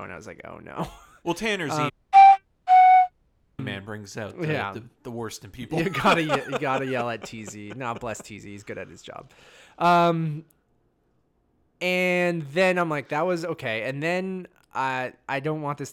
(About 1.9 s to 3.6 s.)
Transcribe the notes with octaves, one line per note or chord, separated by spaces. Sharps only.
G5
F#5